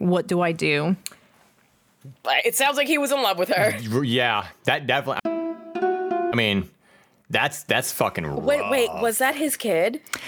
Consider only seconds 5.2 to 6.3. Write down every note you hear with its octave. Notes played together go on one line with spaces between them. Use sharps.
E4
F4
F#4
F4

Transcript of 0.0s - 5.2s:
What do I do? It sounds like he was in love with her. yeah, that definitely.